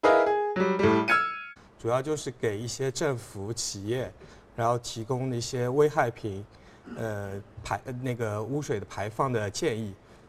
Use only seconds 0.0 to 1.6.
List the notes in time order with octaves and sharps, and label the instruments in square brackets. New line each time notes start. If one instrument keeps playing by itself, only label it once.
[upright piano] E4 G#4 A#4 B4 D#5 F5
G#4
F#3 G3
A2 G3
E6 F6 G#6 C#7 D#7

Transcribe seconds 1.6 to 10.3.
主要就是给一些政府、企业，然后提供一些危害品，呃排那个污水的排放的建议。